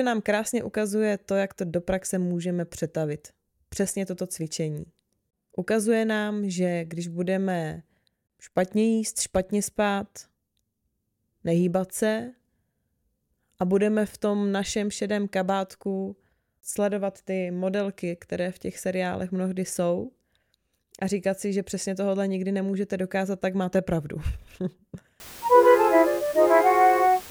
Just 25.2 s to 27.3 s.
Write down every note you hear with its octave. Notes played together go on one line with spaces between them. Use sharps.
A#5
F4 G#4 B4 C5 B5
B4 B5
A4 A5
E4 E5
D5
D5
D#4 F4 G#4 C5 D#5
E4 E5
F#4 F#5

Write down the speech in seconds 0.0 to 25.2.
nám krásně ukazuje to, jak to do praxe můžeme přetavit. Přesně toto cvičení. Ukazuje nám, že když budeme špatně jíst, špatně spát, nehýbat se a budeme v tom našem šedém kabátku sledovat ty modelky, které v těch seriálech mnohdy jsou a říkat si, že přesně tohle nikdy nemůžete dokázat, tak máte pravdu.